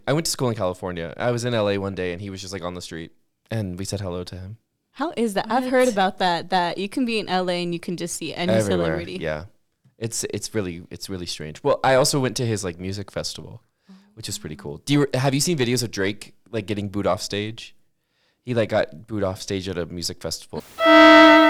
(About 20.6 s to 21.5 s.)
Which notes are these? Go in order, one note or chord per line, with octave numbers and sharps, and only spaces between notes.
D#4 E5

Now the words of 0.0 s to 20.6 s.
I went to school in California. I was in LA one day and he was just like on the street and we said hello to him. How is that? I've heard about that. That you can be in LA and you can just see any Everywhere. celebrity. Yeah. It's it's really it's really strange. Well, I also went to his like music festival, oh. which is pretty cool. Do you have you seen videos of Drake like getting booed off stage? He like got booed off stage at a music festival.